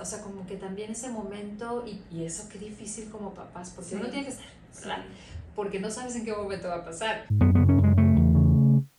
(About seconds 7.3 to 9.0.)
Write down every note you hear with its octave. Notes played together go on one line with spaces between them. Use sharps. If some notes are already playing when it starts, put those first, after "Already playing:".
Already playing: G#2
F#2 B3
C#3 B3
C#4
F#2
G#3
C#3 A3
E2
C#3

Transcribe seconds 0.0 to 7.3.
O sea, como que también ese momento, y, y eso qué difícil como papás, porque uno tiene que estar, ¿verdad? Porque no sabes en qué momento va a pasar.